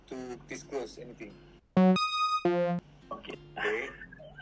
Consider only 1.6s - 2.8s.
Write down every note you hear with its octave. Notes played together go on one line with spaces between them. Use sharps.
F#3
D#6
F3